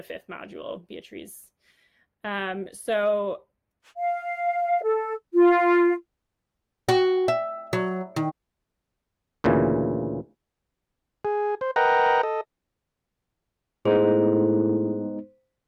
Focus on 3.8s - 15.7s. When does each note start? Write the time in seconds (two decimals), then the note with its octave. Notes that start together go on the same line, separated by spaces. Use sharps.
3.97 F5
4.83 A4
5.33 F4
6.89 F#4
7.28 E5
7.73 F#3
8.16 D#3
9.44 D2 A#2 C#3 E3
11.25 G#4
11.61 C5
11.76 A#4 B4 D#5 F#5 G5 A#5
12.23 A4 D#5
13.85 A2 G#3 B3 D#4 G#4 C5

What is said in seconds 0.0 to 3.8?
the fifth module, Beatrice. Um, so